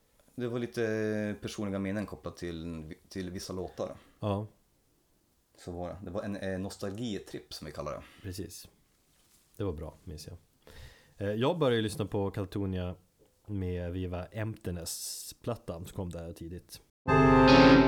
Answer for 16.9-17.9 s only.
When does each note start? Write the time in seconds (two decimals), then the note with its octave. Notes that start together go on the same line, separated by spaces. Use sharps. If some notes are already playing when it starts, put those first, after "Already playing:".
17.08 G1 C3 G#4 A4 C5 A5
17.49 E3 C#4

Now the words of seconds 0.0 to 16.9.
det var lite personliga minnen kopplat till, till vissa låtar. Ja, Så var det. Det var en eh, nostalgitripp som vi kallar det. precis. Det var bra, minns jag. Eh, Jag började lyssna på Katatonia med Viva Emptiness-plattan som kom där tidigt.